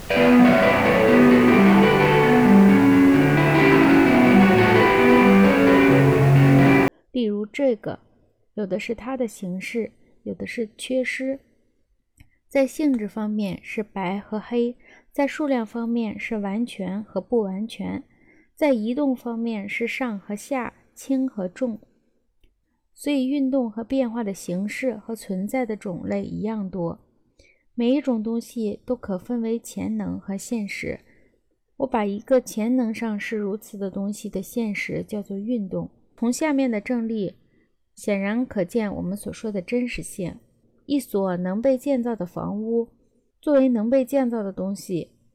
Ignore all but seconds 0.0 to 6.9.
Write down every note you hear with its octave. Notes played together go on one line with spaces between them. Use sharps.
B4 D5
B3
F#3
C#5 E5
F#3 B4 D5
E4 A4 C#5
B3 G4 B4
B3 F#4 A4
E4 G4
G3
F#4 A4
D3
G4 B4
D3 F#4 A4
B3
G3
C#4
F#3
D3
E4
E4 G4
C#4
E4
F#3
F#4
B3 E4
F#4
G3
F#4
A2
F#4 A4
E4 G4 B4
B3
G4 B4
G3
C#4 A4 C#5
F#3 G4 B4
C#3 F#4 A4
C#3 F#4
C#4 F#4
F#3 E4 G4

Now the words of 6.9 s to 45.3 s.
例如这个，有的是它的形式，有的是缺失。在性质方面是白和黑，在数量方面是完全和不完全，在移动方面是上和下，轻和重。所以运动和变化的形式和存在的种类一样多。每一种东西都可分为潜能和现实。我把一个潜能上是如此的东西的现实叫做运动。从下面的正例显然可见我们所说的真实性。一所能被建造的房屋作为能被建造的东西，